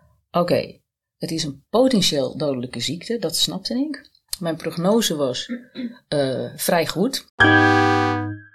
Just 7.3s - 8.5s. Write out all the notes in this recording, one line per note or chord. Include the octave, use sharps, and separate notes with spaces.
G#2 B3 D#4 G4 G6 G#6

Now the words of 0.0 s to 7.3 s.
oké, het is een potentieel dodelijke ziekte, dat snapte ik. Mijn prognose was uh, vrij goed.